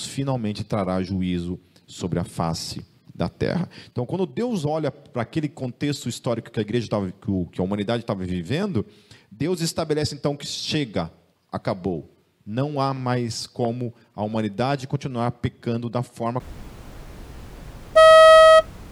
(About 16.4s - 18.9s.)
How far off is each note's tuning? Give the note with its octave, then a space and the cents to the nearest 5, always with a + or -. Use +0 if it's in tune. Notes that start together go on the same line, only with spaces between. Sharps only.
D#5 +45